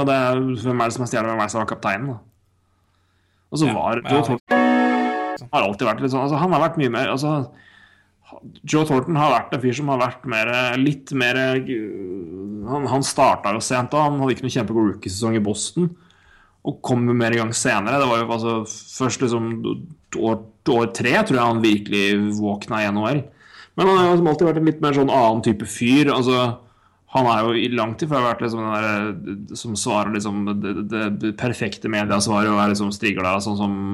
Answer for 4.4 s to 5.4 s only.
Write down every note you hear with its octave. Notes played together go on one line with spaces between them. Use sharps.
B3 D#4 F#4 A4 C#5 F#5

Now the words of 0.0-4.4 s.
Og det er, hvem er det som er stjerna, hvem er det som var kapteinen? da? Og så var ja, Joe liksom.